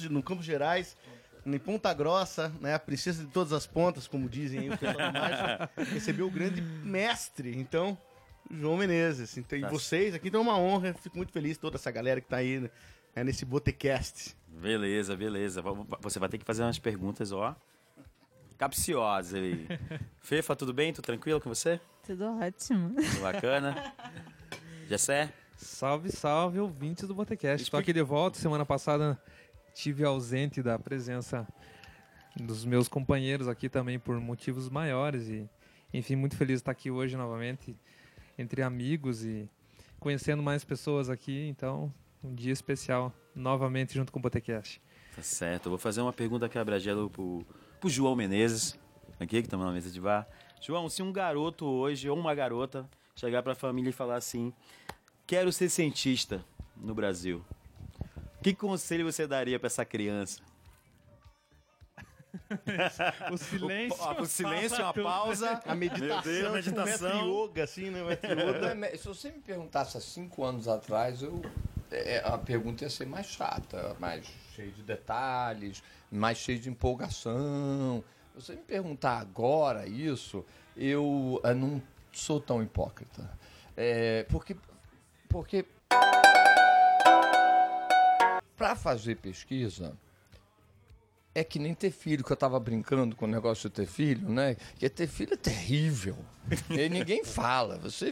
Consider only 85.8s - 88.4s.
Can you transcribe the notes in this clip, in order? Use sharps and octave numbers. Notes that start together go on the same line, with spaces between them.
G3 B3 F#5
G5
F#5
G5
F#5
G5
F#5
G5
E3 G3 C4 E4 F#5
G5
F#5
F#5
F#3 A#3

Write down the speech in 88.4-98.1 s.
para fazer pesquisa é que nem ter filho, que eu tava brincando com o negócio de ter filho, né? Que ter filho é terrível. e ninguém fala, você